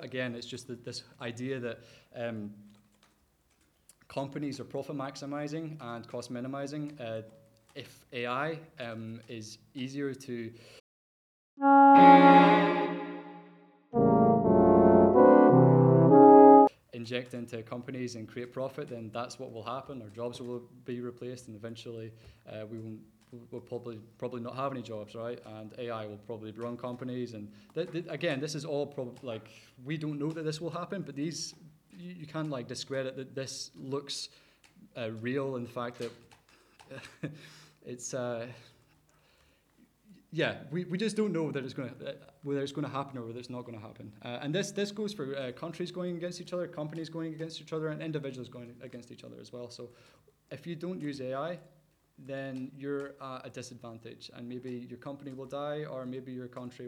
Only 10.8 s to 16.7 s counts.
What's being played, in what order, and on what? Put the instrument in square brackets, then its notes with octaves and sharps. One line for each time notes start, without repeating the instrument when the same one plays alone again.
[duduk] C#4
[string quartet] F3 G#3 D4
[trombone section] A1 C#3 G3 A3 A#3 A#4
A#1 F#2 F#3 G#3 A3 F4
A3 C4 D4 F#4 B4 C5
C3 E3
C#4 D#4 G#4